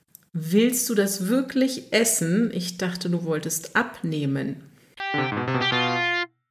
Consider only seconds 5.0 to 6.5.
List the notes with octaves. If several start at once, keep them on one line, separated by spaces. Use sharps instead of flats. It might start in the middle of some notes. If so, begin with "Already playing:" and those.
Already playing: G4
D3
C3
G#2
B2
C3
B2
G4
B2 F4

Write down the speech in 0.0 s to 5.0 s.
willst du das wirklich essen? Ich dachte, du wolltest abnehmen.